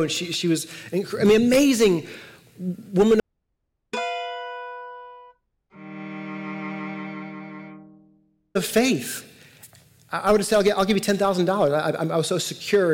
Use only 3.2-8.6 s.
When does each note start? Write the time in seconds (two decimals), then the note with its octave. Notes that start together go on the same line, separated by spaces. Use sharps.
3.93 B4 F5
5.75 D#3 G3